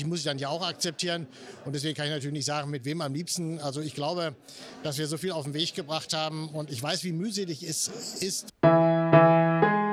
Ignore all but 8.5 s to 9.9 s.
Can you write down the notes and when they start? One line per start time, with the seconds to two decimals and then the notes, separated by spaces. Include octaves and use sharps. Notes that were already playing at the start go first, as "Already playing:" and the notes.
8.63 E3 E4
9.12 E3 E4
9.62 G#3 G#4